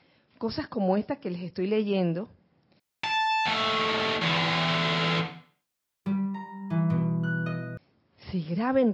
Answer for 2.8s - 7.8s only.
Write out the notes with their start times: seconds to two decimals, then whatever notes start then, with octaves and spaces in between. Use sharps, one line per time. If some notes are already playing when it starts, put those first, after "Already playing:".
3.04 A5
3.46 D#2 A3
4.22 E2 D3
6.06 G3
6.34 A#5
6.70 E3
6.90 B2
7.23 F#6
7.46 D#5